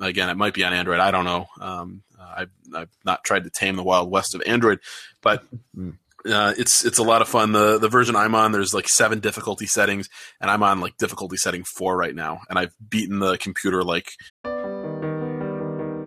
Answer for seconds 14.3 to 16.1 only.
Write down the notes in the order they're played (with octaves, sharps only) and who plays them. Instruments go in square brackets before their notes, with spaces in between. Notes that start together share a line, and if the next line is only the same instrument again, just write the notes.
[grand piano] B3 D5
G3
D#3
D#3
B3
G3
D#3
D#3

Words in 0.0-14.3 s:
Again, it might be on Android. I don't know. Um, I've, I've not tried to tame the Wild West of Android, but uh, it's it's a lot of fun. The the version I'm on, there's like seven difficulty settings, and I'm on like difficulty setting four right now. And I've beaten the computer like